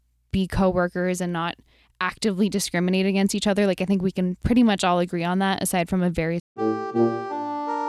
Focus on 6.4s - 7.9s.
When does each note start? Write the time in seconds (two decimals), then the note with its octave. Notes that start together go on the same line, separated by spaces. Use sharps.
6.57 A2 G4
6.94 A#2 G4
7.30 D4
7.67 A#4